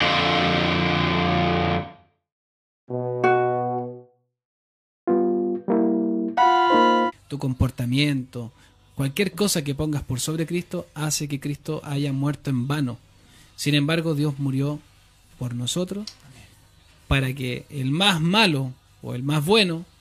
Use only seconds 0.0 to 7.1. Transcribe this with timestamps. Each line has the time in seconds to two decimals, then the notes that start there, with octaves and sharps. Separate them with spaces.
0.01 F2 D3
2.90 B2
3.24 F#4
5.07 G3 B3 F4
5.68 G3 A#3 E4
6.37 F4 F5 F#5 B5
6.70 A#3 D#4 C5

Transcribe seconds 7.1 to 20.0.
tu comportamiento, cualquier cosa que pongas por sobre Cristo hace que Cristo haya muerto en vano. Sin embargo, Dios murió por nosotros para que el más malo o el más bueno,